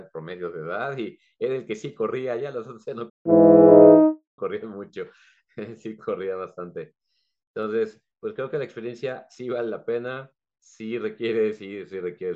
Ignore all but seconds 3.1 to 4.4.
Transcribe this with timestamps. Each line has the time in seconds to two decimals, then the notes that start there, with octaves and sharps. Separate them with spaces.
3.27 G#2 E3 G#3 E4
3.69 D#4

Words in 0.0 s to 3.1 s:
el promedio de edad y era el que sí corría, ya los otros ya no